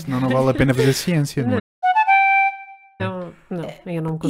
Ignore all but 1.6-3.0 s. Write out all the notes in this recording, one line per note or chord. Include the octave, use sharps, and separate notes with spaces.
F#5
A5
G5